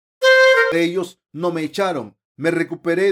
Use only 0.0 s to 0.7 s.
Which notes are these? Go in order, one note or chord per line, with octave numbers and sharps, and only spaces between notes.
C5
A#4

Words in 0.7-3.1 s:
ellos no me echaron. Me recuperé